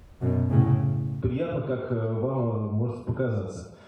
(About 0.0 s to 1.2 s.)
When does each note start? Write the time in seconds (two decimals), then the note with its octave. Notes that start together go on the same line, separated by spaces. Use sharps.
0.21 F#2 B2
0.50 A2 C#3